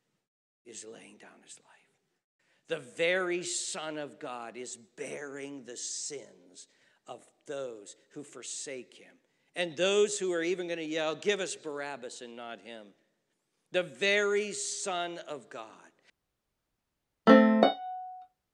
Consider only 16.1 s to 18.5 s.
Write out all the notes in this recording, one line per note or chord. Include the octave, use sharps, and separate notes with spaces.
A3 C4
F#5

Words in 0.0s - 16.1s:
is laying down his life the very Son of God is bearing the sins of those who forsake him and those who are even going to yell, Give us Barabbas and not him. The very Son of God,